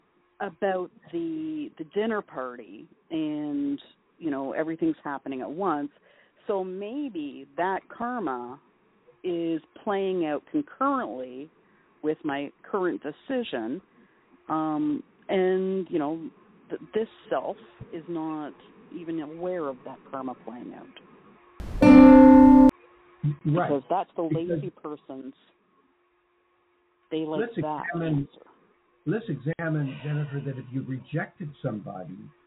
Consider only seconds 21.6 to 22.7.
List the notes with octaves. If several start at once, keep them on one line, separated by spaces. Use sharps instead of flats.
C4 D4 C5